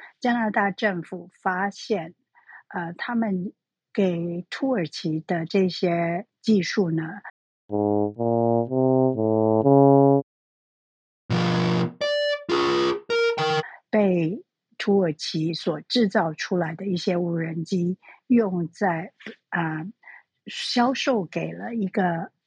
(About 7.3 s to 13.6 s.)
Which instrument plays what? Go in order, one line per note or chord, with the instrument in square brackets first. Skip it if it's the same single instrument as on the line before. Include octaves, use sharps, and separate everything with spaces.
[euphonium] G#2
A#2
C3
A2
C#3
[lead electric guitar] B2 F3
D5
F4 G#4
A#4
A#4 G5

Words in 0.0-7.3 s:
加拿大政府发现，呃，他们给土耳其的这些技术呢，